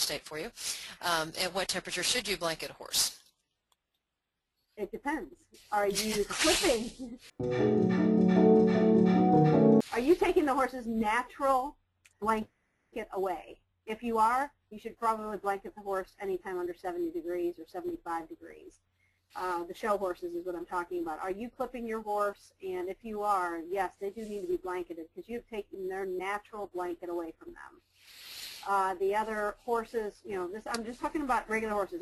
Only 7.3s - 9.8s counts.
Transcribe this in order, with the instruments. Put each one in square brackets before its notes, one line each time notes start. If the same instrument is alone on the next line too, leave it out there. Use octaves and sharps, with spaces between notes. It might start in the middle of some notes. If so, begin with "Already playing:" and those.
[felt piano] B2
A3 D#4 G#4
F#3
A3 D#4
F#3
A3 D#4 F#4 A4
F#3
A3 E4
F#3
B3 D#4 F#4
D#3
A3 C#4 F#4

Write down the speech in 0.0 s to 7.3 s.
state for you. Um, at what temperature should you blanket a horse? It depends. Are you clipping?